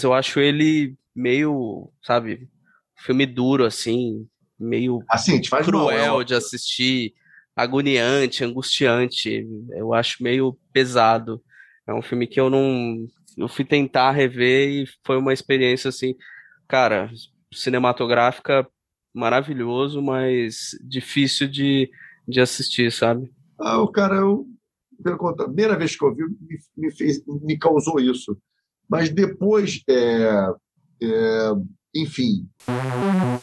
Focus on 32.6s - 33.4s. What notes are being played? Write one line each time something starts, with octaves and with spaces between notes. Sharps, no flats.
B2
C3
B2
G3
F#3
B2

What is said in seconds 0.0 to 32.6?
eu acho ele meio, sabe, filme duro, assim, meio assim, cruel mal, de assistir, agoniante, angustiante. Eu acho meio pesado. É um filme que eu não. Eu fui tentar rever e foi uma experiência assim, cara, cinematográfica maravilhoso, mas difícil de, de assistir, sabe? Ah, o cara, eu, pelo contrário, primeira vez que eu vi, me, me, fez, me causou isso. Mas depois, é, É, enfim,